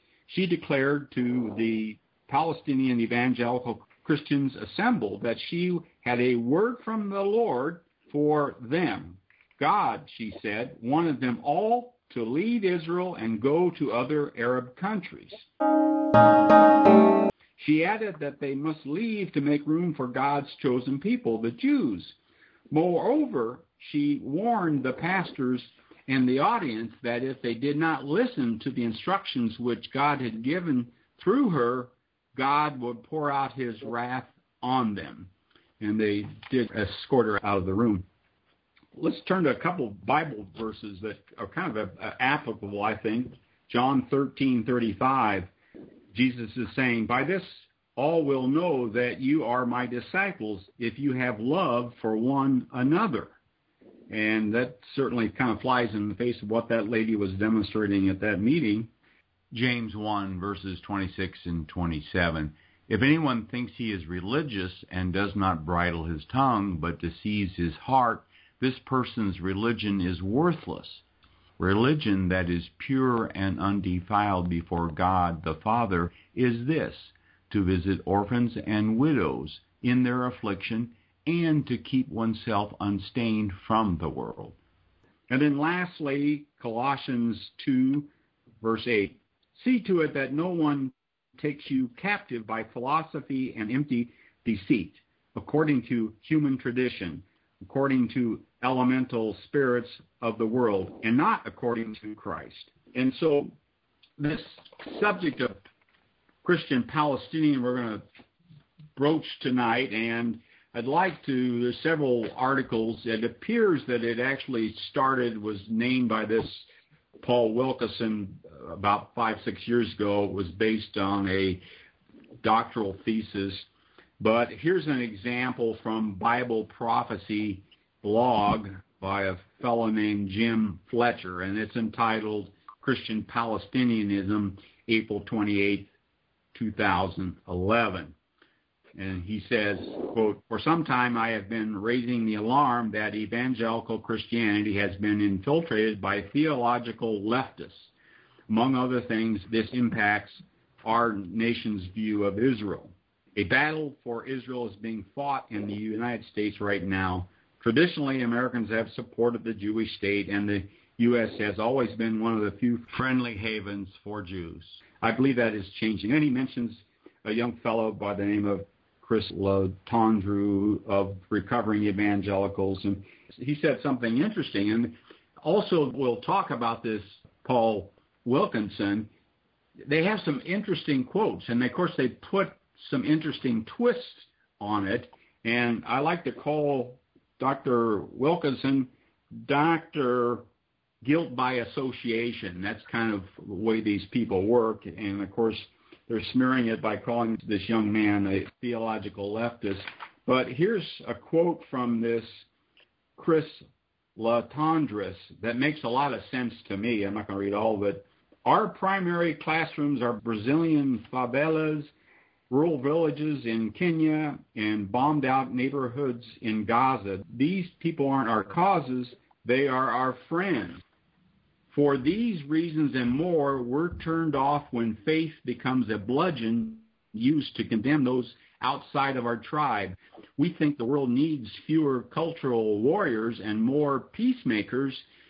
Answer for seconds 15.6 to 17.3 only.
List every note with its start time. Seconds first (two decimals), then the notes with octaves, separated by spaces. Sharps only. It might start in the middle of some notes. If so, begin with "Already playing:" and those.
Already playing: C#4 D#4
16.14 C#4 D#4
16.50 C#4 D#4
16.85 G3 A3